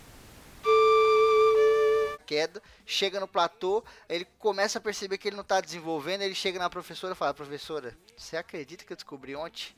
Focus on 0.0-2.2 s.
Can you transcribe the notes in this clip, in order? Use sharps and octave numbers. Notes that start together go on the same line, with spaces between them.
A4 D6
D5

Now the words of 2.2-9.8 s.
queda, chega no platô, ele começa a perceber que ele não tá desenvolvendo, ele chega na professora e fala: "Professora, você acredita que eu descobri ontem?